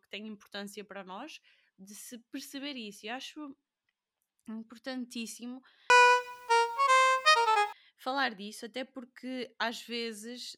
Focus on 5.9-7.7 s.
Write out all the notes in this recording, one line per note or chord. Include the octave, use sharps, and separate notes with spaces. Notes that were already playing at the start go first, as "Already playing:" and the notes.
Already playing: B4
A#4
C#5
C5
D#5
A#4
A4
G#4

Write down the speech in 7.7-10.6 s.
falar disso, até porque às vezes